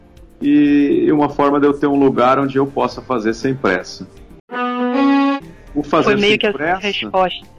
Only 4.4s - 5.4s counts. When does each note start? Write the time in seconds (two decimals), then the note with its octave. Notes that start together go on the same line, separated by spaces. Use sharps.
4.53 B3
4.94 C#4